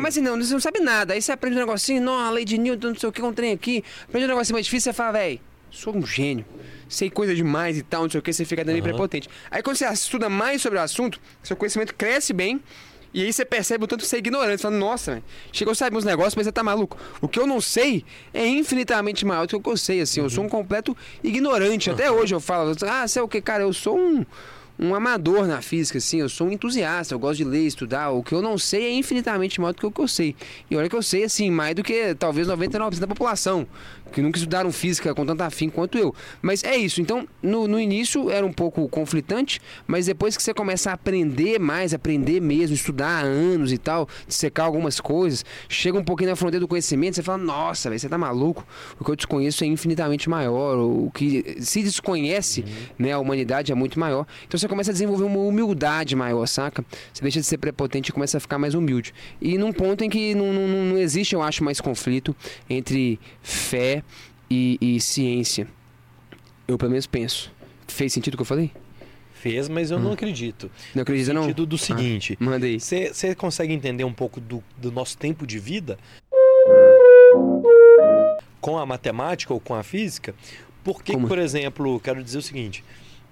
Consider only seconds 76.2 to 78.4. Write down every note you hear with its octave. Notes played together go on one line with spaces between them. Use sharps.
C5
F#2 D#3 G#3 C5
B4
A#2 G3 C4
A#4
A2 F3 G#3 C#4 D#5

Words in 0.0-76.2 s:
começa, não, você não sabe nada. Aí você aprende um negocinho, não, a lei de Newton, não sei o que, um trem aqui. Aprende um negocinho mais difícil, você fala, velho, sou um gênio. Sei coisa demais e tal, não sei o que, você fica dando Aham. prepotente. Aí quando você estuda mais sobre o assunto, seu conhecimento cresce bem. E aí você percebe o tanto que você é ignorante. Você fala, nossa, velho, chegou a saber uns negócios, mas você tá maluco. O que eu não sei é infinitamente maior do que o que eu sei, assim. Eu sou um completo ignorante. Até hoje eu falo, ah, sei o que, cara, eu sou um, um amador na física, assim. Eu sou um entusiasta, eu gosto de ler, estudar. O que eu não sei é infinitamente maior do que o que eu sei. E olha que eu sei, assim, mais do que talvez 99% da população, que nunca estudaram física com tanto afim quanto eu. Mas é isso. Então, no, no início era um pouco conflitante, mas depois que você começa a aprender mais, aprender mesmo, estudar há anos e tal, dissecar algumas coisas, chega um pouquinho na fronteira do conhecimento, você fala, nossa, velho, você tá maluco. O que eu desconheço é infinitamente maior. O que se desconhece, né, a humanidade é muito maior. Então você começa a desenvolver uma humildade maior, saca? Você deixa de ser prepotente e começa a ficar mais humilde. E num ponto em que não, não, não existe, eu acho, mais conflito entre fé e, e ciência. Eu pelo menos penso. Fez sentido o que eu falei? Fez, mas eu não acredito. Não acredita não? sentido do seguinte. Ah, manda aí. Você consegue entender um pouco do, do nosso tempo de vida